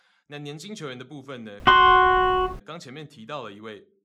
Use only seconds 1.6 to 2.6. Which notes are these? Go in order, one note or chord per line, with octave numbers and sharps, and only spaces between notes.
F#4 C6